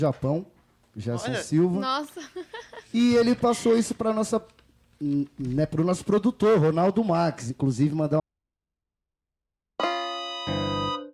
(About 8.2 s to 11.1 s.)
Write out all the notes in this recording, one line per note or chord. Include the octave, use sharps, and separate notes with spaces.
C#4 F4 B5 D#6
G1 E3 D4 B4 C5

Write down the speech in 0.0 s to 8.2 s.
Japão, o Gerson Olha. Silva. Nossa. E ele passou isso para nossa né, para o nosso produtor, Ronaldo Max. Inclusive, mandar